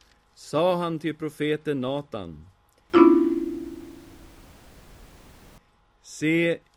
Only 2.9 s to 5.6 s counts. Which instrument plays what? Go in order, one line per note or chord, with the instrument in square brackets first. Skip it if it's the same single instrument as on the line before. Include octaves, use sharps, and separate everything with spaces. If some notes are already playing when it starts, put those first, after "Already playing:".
[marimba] B3 C#4 D4 E4 F4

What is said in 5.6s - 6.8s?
Se,